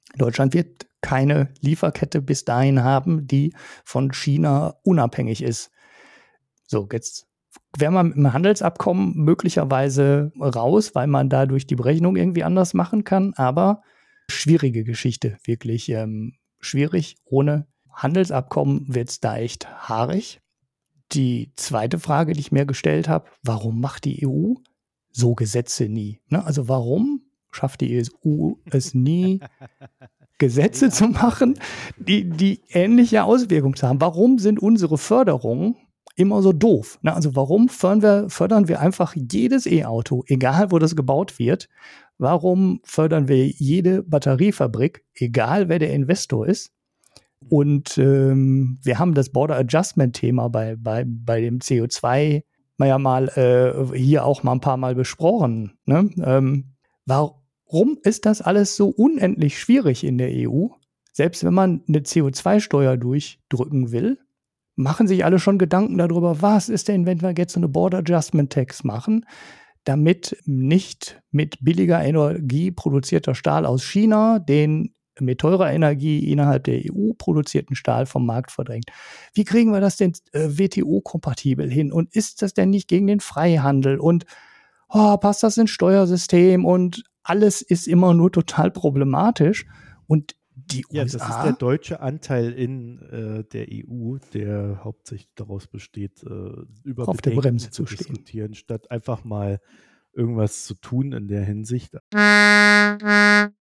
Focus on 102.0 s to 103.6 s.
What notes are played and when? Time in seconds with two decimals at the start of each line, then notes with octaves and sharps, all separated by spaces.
102.15 G#3
103.03 G#3